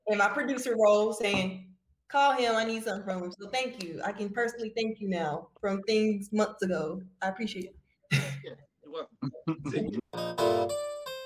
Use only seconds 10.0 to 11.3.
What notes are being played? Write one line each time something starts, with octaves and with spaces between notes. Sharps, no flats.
A#1 D#4
G2 A#2 E4 F4 A4 D#5
D5
C5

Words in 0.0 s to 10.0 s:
in my producer role, saying, "Call him. I need something from him." So thank you. I can personally thank you now from things months ago. I appreciate it. yeah, You're welcome.